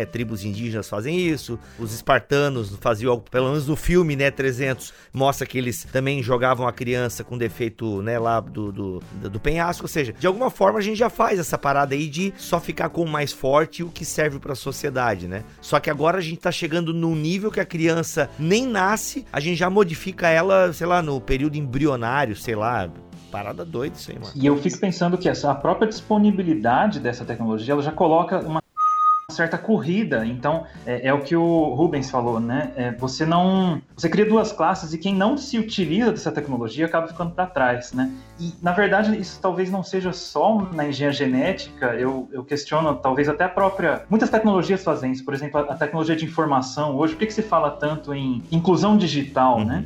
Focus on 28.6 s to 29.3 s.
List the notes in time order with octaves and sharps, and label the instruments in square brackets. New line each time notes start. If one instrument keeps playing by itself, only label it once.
[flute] D#6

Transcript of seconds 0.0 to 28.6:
Tribos indígenas fazem isso, os espartanos faziam algo, pelo menos no filme, né, 300, mostra que eles também jogavam a criança com defeito né, lá do, do, do penhasco. Ou seja, de alguma forma a gente já faz essa parada aí de só ficar com o mais forte o que serve para a sociedade, né? Só que agora a gente tá chegando num nível que a criança nem nasce, a gente já modifica ela, sei lá, no período embrionário, sei lá, parada doida isso aí, mano. E eu fico pensando que essa, a própria disponibilidade dessa tecnologia, ela já coloca uma